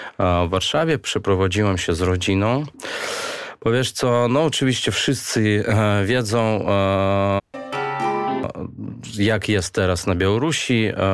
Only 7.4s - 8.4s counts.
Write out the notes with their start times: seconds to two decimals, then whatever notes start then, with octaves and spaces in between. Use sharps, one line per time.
7.54 C4 D5
7.73 C#3 C#4 G4 A4 F#5
8.00 A#2 G#3 G5 A#5 B5
8.28 C3 A3 D4